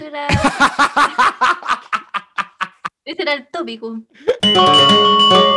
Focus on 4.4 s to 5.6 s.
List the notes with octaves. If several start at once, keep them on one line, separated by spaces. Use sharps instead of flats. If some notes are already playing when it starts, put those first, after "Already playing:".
G#3 F#7
F#3 C#6
D3
C#3 F#7
G#3 F#7
C#6
F#7
F#3
G#3 D6